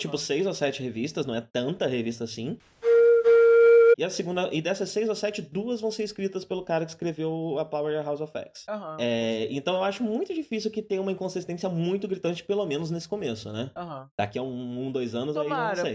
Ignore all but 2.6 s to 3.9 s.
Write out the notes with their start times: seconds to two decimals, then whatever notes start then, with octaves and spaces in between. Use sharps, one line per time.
2.83 A#4
3.24 A#4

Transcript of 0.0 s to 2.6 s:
tipo seis ou sete revistas, não é tanta revista assim.